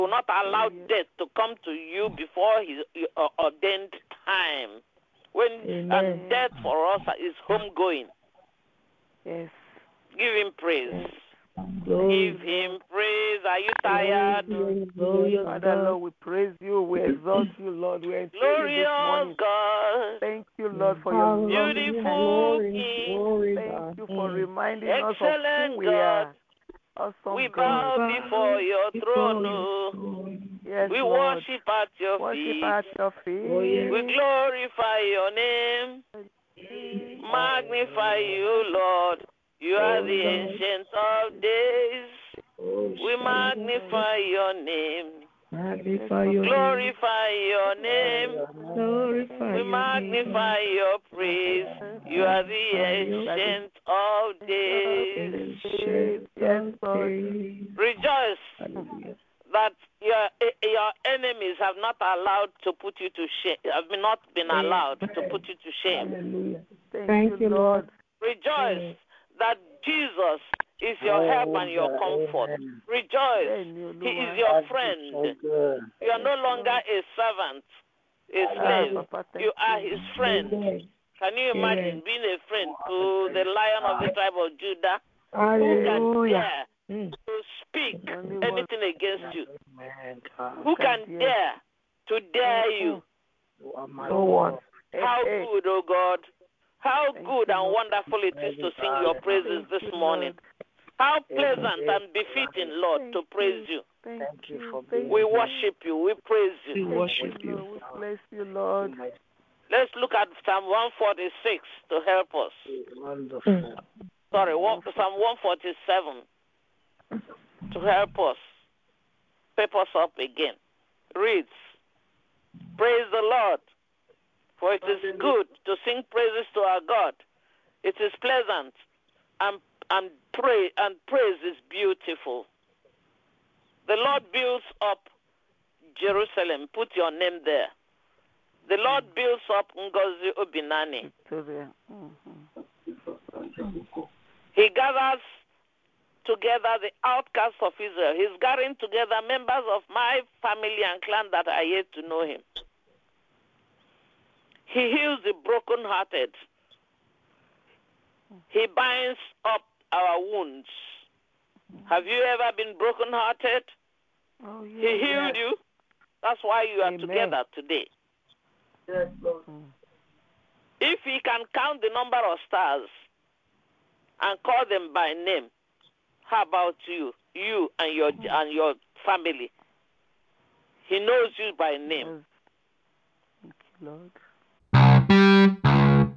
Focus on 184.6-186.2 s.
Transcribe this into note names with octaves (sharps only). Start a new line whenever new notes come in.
C2
G3
C#2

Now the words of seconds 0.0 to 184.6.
will not allow death to come to you before his ordained time. When and death for us is homegoing. Yes. Give him praise. Glory. Give him praise. Are you tired? Glorious Father, God. Lord, we praise you. We exalt you, Lord. We exalt you this Glorious morning. God. Thank you, Lord, for your love. Beautiful Glory, King. Thank you for reminding us of who we God. are. Awesome We God. bow before your throne. oh. Yes, We Lord. worship at your Worship feet. at your feet. Oh, yes. We glorify your name. Magnify you, Lord. You are Oh, the God. ancient of days. Oh, We magnify your name. Magnify your name. Glorify your name. Glorify We your magnify your praise. You are the ancient of days. Rejoice that your your enemies have not allowed to put you to shame. Have not been allowed to put you to shame. Thank, Thank you, you, Lord. Rejoice that Jesus is your help and your comfort. Rejoice. He is your friend. You are no longer a servant, a slave. You are his friend. Can you imagine being a friend to the lion of the tribe of Judah who can dare Mm. to speak anything against you? Who can can dare? dare to dare you? You are my No one. How hey. good, oh God. How good and wonderful it is to sing your praises this morning. How pleasant and befitting, Lord, to praise you. Thank, Thank you you for Thank We worship you. We praise you. We worship you. you. We bless you, Lord. Let's look at Psalm 146 to help us. Wonderful. Mm. Sorry, Psalm 147 to help us. Pep us up again. Reads, Praise the Lord, for it is good to sing praises to our God. It is pleasant, and and pray and praise is beautiful. The Lord builds up Jerusalem. Put your name there. The Lord builds up Ngozi Obinani. Mhm. He gathers together the outcasts of Israel. He's gathering together members of my family and clan that are yet to know him. He heals the brokenhearted. He binds up our wounds. Have you ever been brokenhearted? Oh, yeah. He healed you. That's why you are Amen. together today. Mm. If he can count the number of stars and call them by name, how about you, you and your and your family? He knows you by name. Yes. Thank you, Lord.